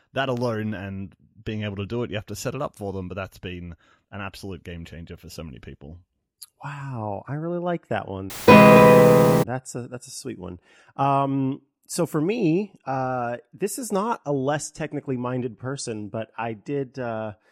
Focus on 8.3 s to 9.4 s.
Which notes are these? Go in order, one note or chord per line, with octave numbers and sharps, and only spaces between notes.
D2 C3 E3 G#3 B4
B4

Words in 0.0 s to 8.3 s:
that alone and being able to do it, you have to set it up for them. But that's been an absolute game changer for so many people. Wow, I really like that one.